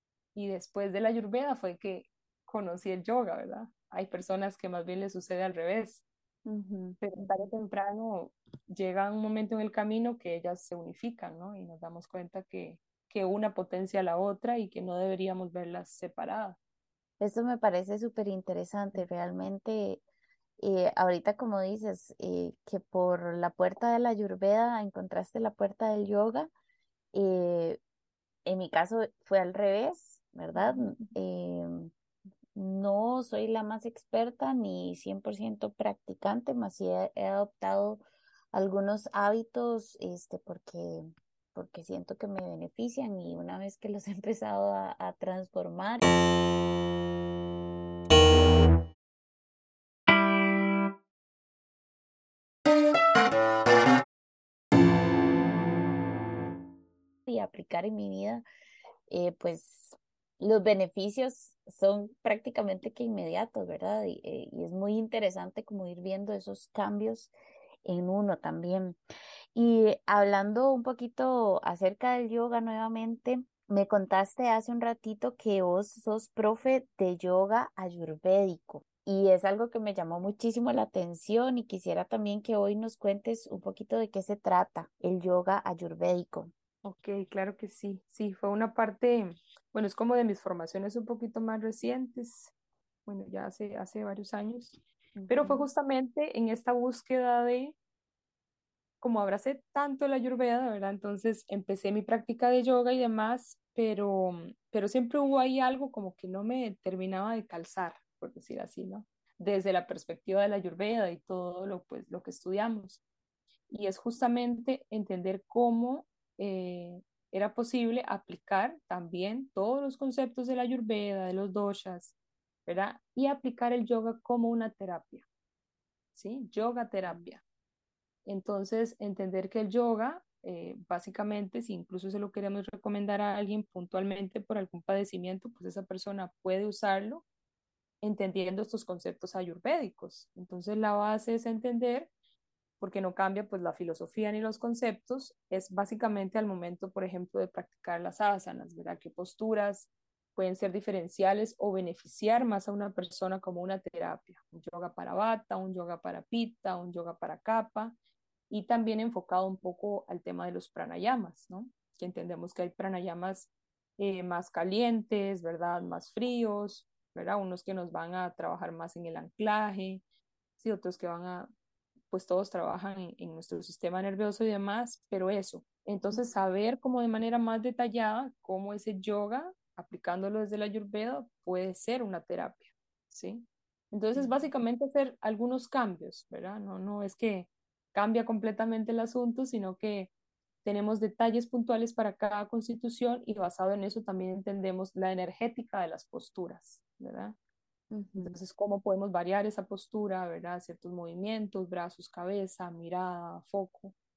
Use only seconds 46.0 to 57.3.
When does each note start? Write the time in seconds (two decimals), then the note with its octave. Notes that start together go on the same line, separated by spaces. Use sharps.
46.02 F2
48.11 E2 D#3
50.08 G3 E4
52.65 D4
52.94 E5
53.15 G#3
53.31 A2
53.66 A2
53.86 B2
54.72 A1 F2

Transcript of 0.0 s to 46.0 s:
y después de la ayurveda fue que conocí el yoga, ¿verdad? Hay personas que más bien les sucede al revés, uh -huh. pero tarde o temprano llega un momento en el camino que ellas se unifican, ¿no? Y nos damos cuenta que, que una potencia a la otra y que no deberíamos verlas separadas. Esto me parece súper interesante, realmente. Eh, ahorita como dices, eh, que por la puerta de la ayurveda encontraste la puerta del yoga, eh, en mi caso fue al revés, ¿verdad? Eh, no soy la más experta ni 100% practicante, más sí he, he, adoptado algunos hábitos este, porque, porque siento que me benefician y una vez que los he empezado a, a transformar